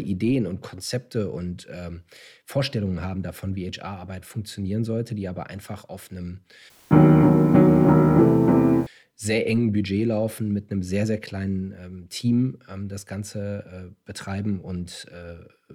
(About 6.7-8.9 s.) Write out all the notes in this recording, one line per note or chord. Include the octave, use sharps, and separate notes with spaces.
E1 D#2 D#3 F#3
E1 D#2 D#3 F#3
E1 D#2 D#3 F#3
E1 D#2 D#3 F#3
E2 C3 E3 A3
E2 C3 E3 A3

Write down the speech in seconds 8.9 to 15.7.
sehr engen Budget laufen, mit einem sehr, sehr kleinen ähm, Team ähm, das Ganze äh, betreiben und äh,